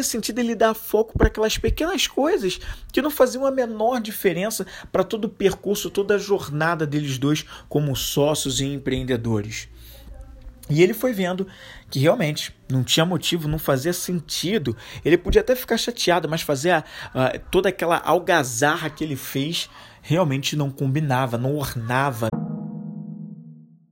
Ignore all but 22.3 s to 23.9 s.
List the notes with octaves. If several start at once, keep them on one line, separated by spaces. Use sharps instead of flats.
D#3 E3 G#3 A#3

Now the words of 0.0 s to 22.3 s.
sentido ele dar foco para aquelas pequenas coisas que não faziam a menor diferença para todo o percurso, toda a jornada deles dois como sócios e empreendedores. E ele foi vendo que realmente não tinha motivo, não fazia sentido. Ele podia até ficar chateado, mas fazer a, a, toda aquela algazarra que ele fez realmente não combinava, não ornava,